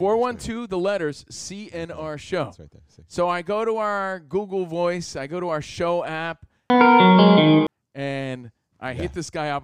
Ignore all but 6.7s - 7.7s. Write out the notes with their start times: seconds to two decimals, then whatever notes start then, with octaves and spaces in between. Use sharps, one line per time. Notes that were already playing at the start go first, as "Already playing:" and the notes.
Already playing: B3
6.81 A#4
7.00 F#3
7.19 G#3
7.38 D#3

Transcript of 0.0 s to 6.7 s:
412, the letters CNR show. It's right there. See. So I go to our Google Voice, I go to our show app,